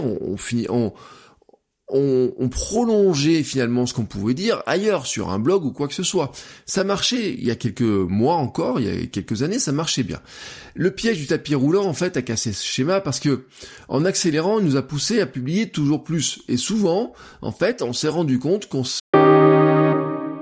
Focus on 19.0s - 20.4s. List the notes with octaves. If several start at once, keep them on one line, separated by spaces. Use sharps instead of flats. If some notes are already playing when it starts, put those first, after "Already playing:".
D#3 C#4 D#4 G4